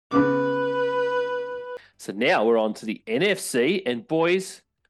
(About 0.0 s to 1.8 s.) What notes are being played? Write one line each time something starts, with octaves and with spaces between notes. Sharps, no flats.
C#3 B3 B4 D6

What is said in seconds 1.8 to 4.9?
So now we're on to the NFC, and boys,